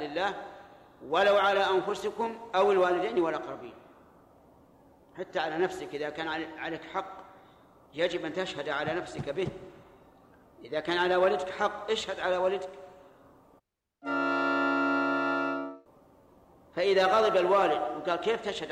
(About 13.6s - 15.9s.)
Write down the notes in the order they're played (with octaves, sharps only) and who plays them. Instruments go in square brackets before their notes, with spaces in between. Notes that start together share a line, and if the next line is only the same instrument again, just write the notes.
[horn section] C#3 C#4 F4 A#4 D5 E5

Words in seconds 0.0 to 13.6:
لله ولو على أنفسكم أو الوالدين والأقربين. حتى على نفسك إذا كان عليك حق يجب أن تشهد على نفسك به. إذا كان على والدك حق اشهد على والدك.